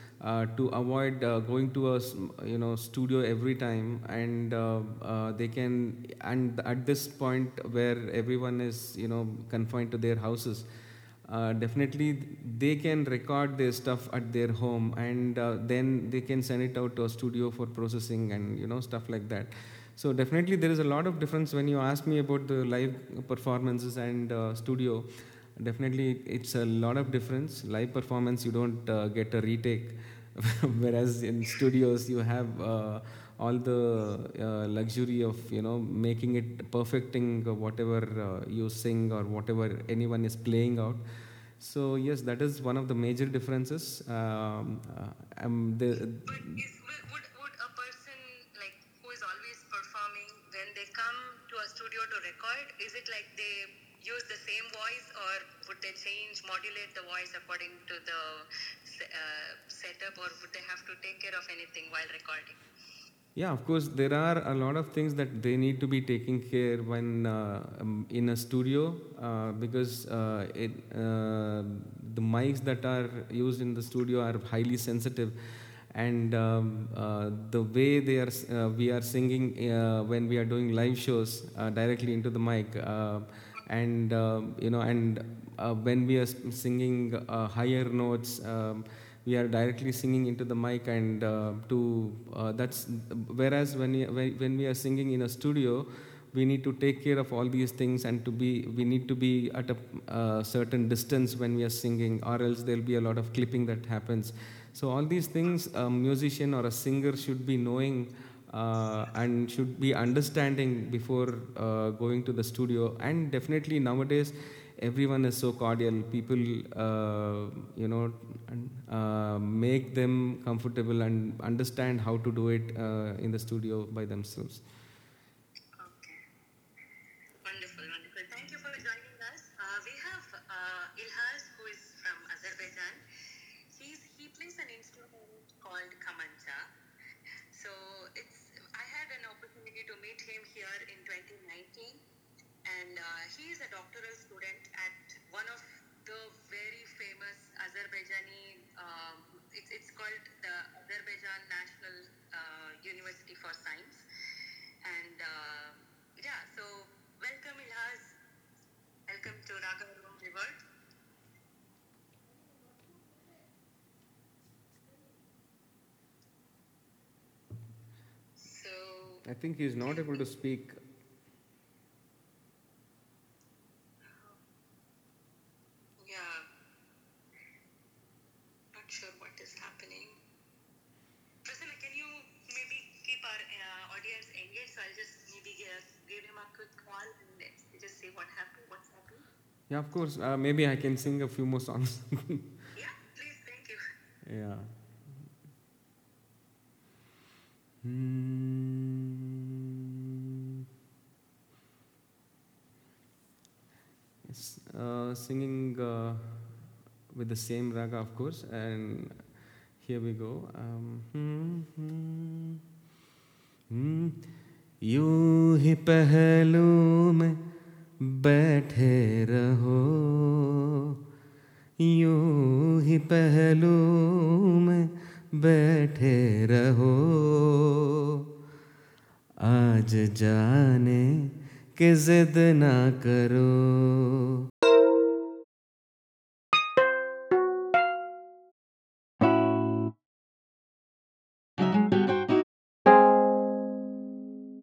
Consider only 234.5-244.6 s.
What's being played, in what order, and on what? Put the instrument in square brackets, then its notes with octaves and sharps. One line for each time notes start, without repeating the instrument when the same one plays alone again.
[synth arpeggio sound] E4 A#4 C5
[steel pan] D#6
C5
F#4
F5
[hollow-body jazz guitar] A2 C#4 E4 F#4
[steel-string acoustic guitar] C#3 F#3 D#4 E5
F#3 G#3
D3 G3 B3 F#4 G4 G5
G2 F#4 C5 G5
A#3 D#4 E4 F#4
[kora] G#3 C4 G#4 F5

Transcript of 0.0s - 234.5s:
uh, to avoid uh, going to a you know studio every time. And uh, uh, they can, and at this point where everyone is you know confined to their houses, uh, definitely they can record their stuff at their home and then they can send it out to a studio for processing and you know stuff like that. So definitely there is a lot of difference when you ask me about the live performances and studio. Definitely it's a lot of difference. Live performance you don't get a retake whereas in studios you have uh, all the uh, luxury of you know making it perfecting whatever uh, you sing or whatever anyone is playing out. So yes that is one of the major differences. Um, uh, um, the, But is, would, would would a person like who is always performing when they come to a studio to record, is it like they use the same voice or would they change, modulate the voice according to the uh, setup or would they have to take care of anything while recording? Yeah, of course, there are a lot of things that they need to be taking care when uh, um, in a studio uh, because uh, it, uh, the mics that are used in the studio are highly sensitive, and um, uh, the way they are uh, we are singing when we are doing live shows directly into the mic, and uh, you know, and when we are singing uh, higher notes. Um, we are directly singing into the mic and uh, to uh, that's whereas when we, when when we are singing in a studio we need to take care of all these things and to be we need to be at a uh, certain distance when we are singing or else there'll be a lot of clipping that happens so all these things a musician or a singer should be knowing uh, and should be understanding before uh, going to the studio. And definitely nowadays everyone is so cordial. People uh, you know uh, make them comfortable and understand how to do it uh, in the studio by themselves for science. And uh, yeah, so welcome Ilhas. Welcome to River. So I think he's not able to speak. let's just see what happened. What's happened? Yeah, of course. Uh, maybe I can sing a few more songs. Yeah, please, thank you. yeah. Hmm. Yes, uh, singing uh, with the same raga, of course, and here we go. Um, hmm, hmm, hmm. यूं ही पहलू में बैठे रहो। यूँ ही पहलू में बैठे रहो। आज जाने के जिद ना करो।